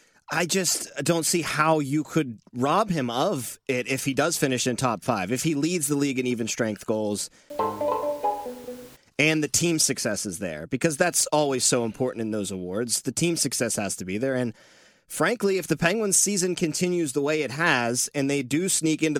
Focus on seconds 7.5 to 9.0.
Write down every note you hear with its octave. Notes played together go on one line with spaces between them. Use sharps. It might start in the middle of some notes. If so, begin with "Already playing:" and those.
Already playing: D4
G#2 A4 C5
D4
B4
A4 C5
D4
D4 G#4 B4
B3
B3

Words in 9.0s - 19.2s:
and the team success is there, because that's always so important in those awards. The team success has to be there. And frankly, if the Penguins season continues the way it has and they do sneak into